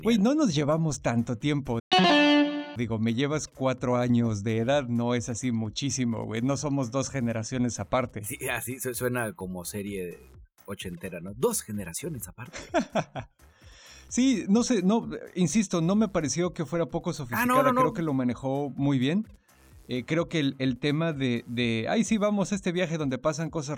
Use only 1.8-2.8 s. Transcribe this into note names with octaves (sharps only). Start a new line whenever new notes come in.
F#4
F#3
F4
D4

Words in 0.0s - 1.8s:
Güey, no nos llevamos tanto tiempo.